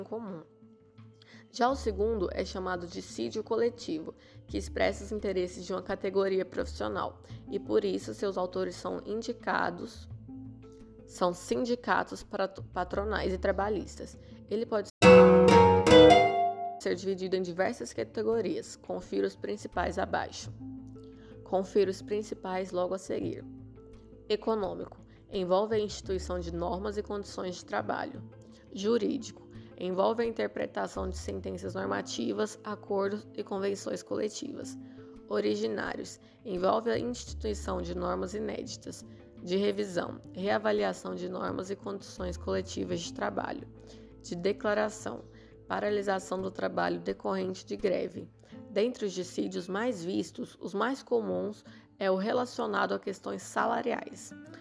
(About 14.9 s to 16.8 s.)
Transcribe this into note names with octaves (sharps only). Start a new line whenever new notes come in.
E2 F#3 E5
F#2 A#4
D#2 B4
F5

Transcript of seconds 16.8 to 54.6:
ser dividido em diversas categorias. Confira os principais abaixo. Confira os principais logo a seguir. Econômico envolve a instituição de normas e condições de trabalho. Jurídico envolve a interpretação de sentenças normativas, acordos e convenções coletivas. Originários envolve a instituição de normas inéditas de revisão, reavaliação de normas e condições coletivas de trabalho, de declaração, paralisação do trabalho decorrente de greve. Dentre os dissídios mais vistos, os mais comuns é o relacionado a questões salariais.